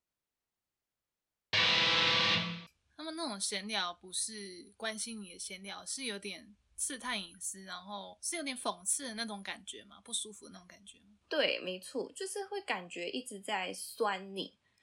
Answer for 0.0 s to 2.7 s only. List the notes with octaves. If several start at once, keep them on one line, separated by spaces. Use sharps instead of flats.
G#2 E3